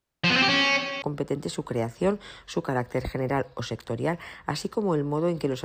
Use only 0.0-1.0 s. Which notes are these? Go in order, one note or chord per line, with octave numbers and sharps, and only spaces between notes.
F3
B3
C4
G4
C#4